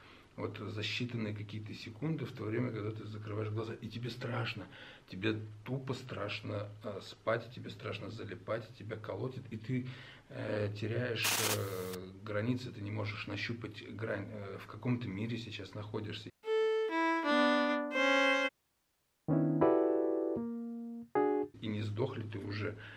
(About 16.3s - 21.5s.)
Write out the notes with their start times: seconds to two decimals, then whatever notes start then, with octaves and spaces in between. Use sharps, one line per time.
16.45 A4
16.91 E4
17.25 B3 D4
17.93 C#4 C5
19.28 D#3 B3 C#4 D4 E4
19.61 E4 F#4 G4 A4 B4 D5
20.37 A#3
21.15 D4 F#4 G#4